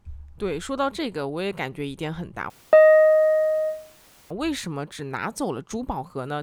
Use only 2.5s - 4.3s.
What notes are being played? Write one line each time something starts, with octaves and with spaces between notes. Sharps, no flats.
D#5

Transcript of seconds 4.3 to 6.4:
为什么只拿走了珠宝盒呢？